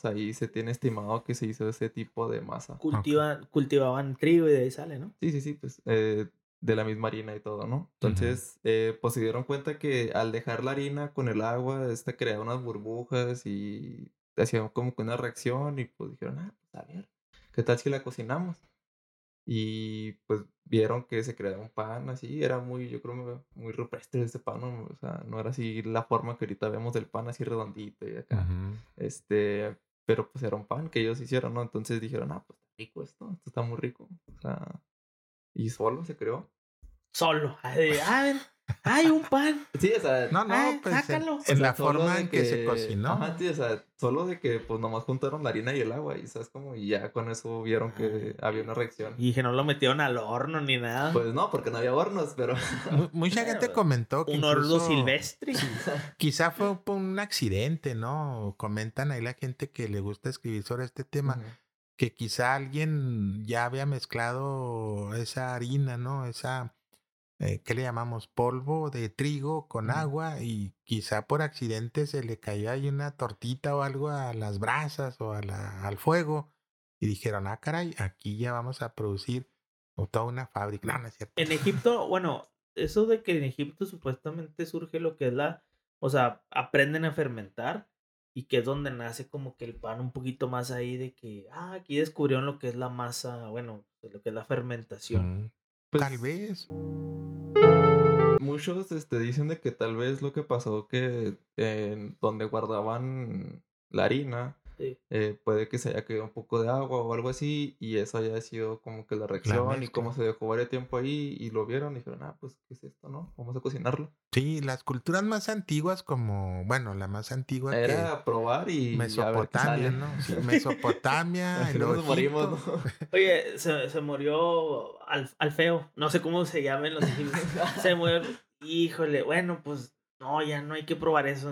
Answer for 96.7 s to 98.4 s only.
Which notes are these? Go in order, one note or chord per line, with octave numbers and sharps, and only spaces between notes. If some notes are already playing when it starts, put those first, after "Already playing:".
Already playing: F#2 D#3
G#4
F#2 C#3 E3 A4
A4
A4
G4